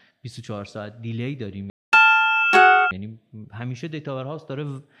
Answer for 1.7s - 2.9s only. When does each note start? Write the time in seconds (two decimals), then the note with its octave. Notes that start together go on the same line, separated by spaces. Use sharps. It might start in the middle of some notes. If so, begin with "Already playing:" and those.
1.93 A5 F6 E7
2.53 F#4 G#4 F#5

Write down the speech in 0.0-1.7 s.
24 ساعت دیلی داریم.